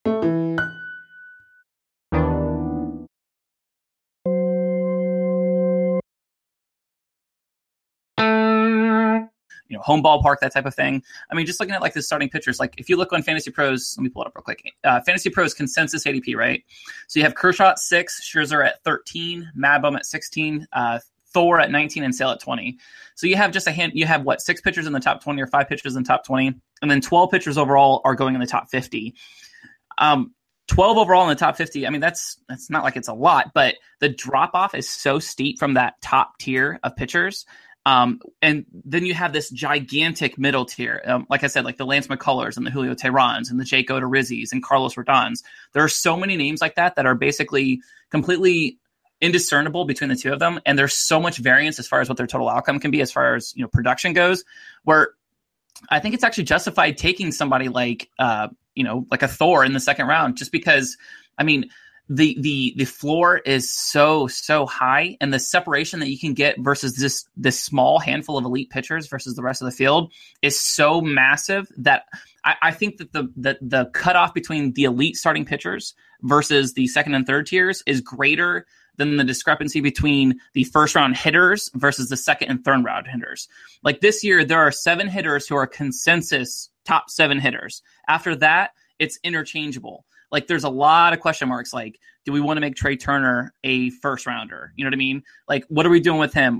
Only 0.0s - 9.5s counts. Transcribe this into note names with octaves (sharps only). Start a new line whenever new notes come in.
A3
E3
F#6
D#2 D#3 E3 B3 D4
F#3 C5
A3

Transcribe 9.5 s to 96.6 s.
you know home ballpark that type of thing. I mean, just looking at like the starting pitchers, like if you look on Fantasy Pros, let me pull it up real quick. Uh, Fantasy Pros consensus ADP, right? So you have Kershaw at six, Scherzer at thirteen, Mad Bum at sixteen, uh, Thor at 19, and Sale at 20. So you have just a hand. You have what six pitchers in the top 20 or five pitchers in the top 20, and then 12 pitchers overall are going in the top 50. Um, 12 overall in the top 50 i mean that's that's not like it's a lot but the drop off is so steep from that top tier of pitchers um, and then you have this gigantic middle tier um, like i said like the lance mccullers and the julio teherans and the jake odorizzi's and carlos rodons there are so many names like that that are basically completely indiscernible between the two of them and there's so much variance as far as what their total outcome can be as far as you know production goes where I think it's actually justified taking somebody like uh, you know, like a Thor in the second round, just because I mean the the the floor is so so high and the separation that you can get versus this this small handful of elite pitchers versus the rest of the field is so massive that I, I think that the, the the cutoff between the elite starting pitchers versus the second and third tiers is greater than the discrepancy between the first round hitters versus the second and third round hitters. Like this year, there are seven hitters who are consensus top seven hitters. After that, it's interchangeable. Like there's a lot of question marks. Like, do we want to make Trea Turner a first rounder? You know what I mean? Like, what are we doing with him?